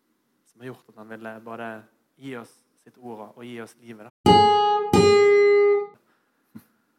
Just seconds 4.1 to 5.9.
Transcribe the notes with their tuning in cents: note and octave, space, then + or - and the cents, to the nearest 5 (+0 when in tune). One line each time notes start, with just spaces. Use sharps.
G#4 +0
G#4 -30